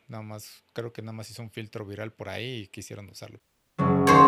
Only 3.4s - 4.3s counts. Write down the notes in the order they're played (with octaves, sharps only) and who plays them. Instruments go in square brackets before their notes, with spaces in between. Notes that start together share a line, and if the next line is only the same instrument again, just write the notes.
[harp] F#1 F#3
[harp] D#2 [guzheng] C5 C#5